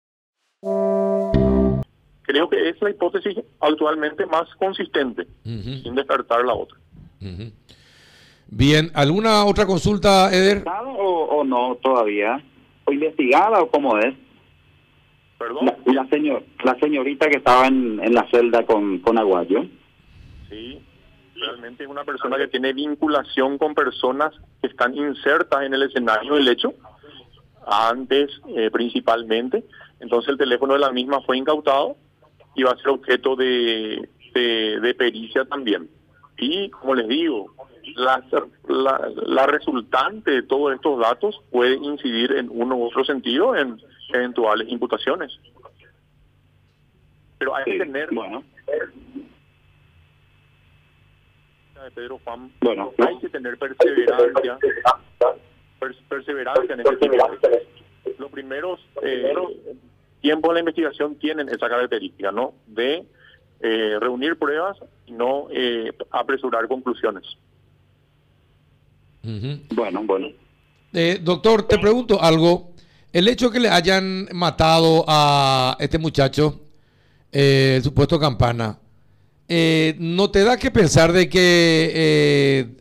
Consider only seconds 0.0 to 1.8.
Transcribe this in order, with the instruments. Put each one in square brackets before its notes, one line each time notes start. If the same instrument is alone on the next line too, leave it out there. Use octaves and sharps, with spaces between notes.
[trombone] G3 [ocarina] E5
[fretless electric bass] C2 [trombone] G4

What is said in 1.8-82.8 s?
creo que es la hipótesis actualmente más consistente, sin descartar la otra. ujú. Bien, ¿alguna otra consulta, Eder? ¿Investigada o, o no todavía? ¿O investigada o cómo es? ¿Perdón? La, la, señor, la señorita que estaba en, en la celda con, con Aguayo. Sí, realmente es una persona que tiene vinculación con personas que están insertas en el escenario del hecho, antes eh, principalmente. Entonces el teléfono de la misma fue incautado y va a ser objeto de, de, de pericia también. Y como les digo, la, la, la resultante de todos estos datos puede incidir en uno u otro sentido en eventuales imputaciones. Pero hay que tener bueno, de Pedro Juan, bueno. hay que tener perseverancia, pers- perseverancia en este tipo. Los primeros eh, tiempos de la investigación tienen esa característica, ¿no? De eh, reunir pruebas y no eh, apresurar conclusiones. Bueno, bueno. Eh, doctor, te pregunto algo. El hecho que le hayan matado a este muchacho, eh, el supuesto Campana, eh, ¿no te da que pensar de que eh,